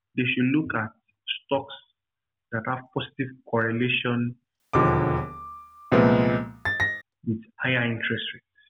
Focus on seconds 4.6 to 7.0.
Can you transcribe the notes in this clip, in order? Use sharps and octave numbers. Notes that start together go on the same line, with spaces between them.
E1 D#2 D3 F3 D6
C2 A#2 F3 G#3 B3
A6
A#6